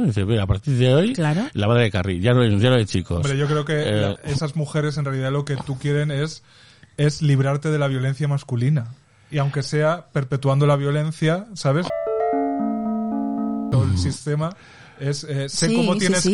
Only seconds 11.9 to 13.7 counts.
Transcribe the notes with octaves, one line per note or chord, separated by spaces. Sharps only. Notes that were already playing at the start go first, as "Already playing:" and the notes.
Already playing: D5 E5
A4
D#5 F5
C#4
A3
A3
C#4
A3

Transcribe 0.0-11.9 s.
Dice, "Ve, a partir de hoy, Claro. la madre de Carri, ya no hay, ya no hay chicos. Hombre, yo creo que Eh, la- esas mujeres en realidad lo que tú quieren es, es librarte de la violencia masculina. Y aunque sea perpetuando la violencia, ¿sabes?